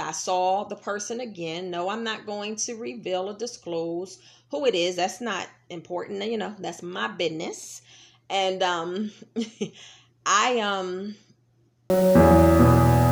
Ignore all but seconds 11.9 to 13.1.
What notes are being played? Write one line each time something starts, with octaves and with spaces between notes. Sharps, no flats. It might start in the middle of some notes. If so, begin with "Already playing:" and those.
Already playing: F#3
E2
B2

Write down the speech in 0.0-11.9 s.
I saw the person again. No, I'm not going to reveal or disclose who it is. That's not important. You know, that's my business. And um I um